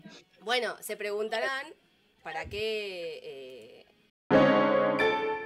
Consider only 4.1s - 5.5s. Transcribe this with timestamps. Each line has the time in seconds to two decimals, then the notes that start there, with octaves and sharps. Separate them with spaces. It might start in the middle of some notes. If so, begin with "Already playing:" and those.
4.31 D3 G#3 C4 C#4 D#4 C#5
4.99 A4 A6 D7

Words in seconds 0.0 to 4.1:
bueno, se preguntarán para qué eh,